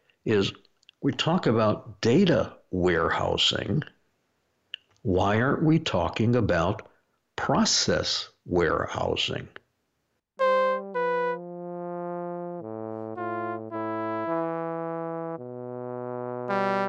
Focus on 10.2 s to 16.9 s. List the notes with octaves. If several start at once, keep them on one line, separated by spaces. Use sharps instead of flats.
G3 C5
F3 B4
A2
A2 F4
A2 E4
E3
B2
G3